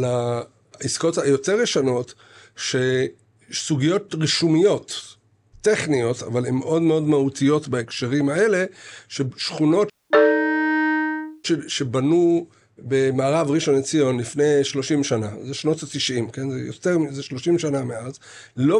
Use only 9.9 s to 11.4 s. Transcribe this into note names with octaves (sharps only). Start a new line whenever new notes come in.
D#4 A4 D5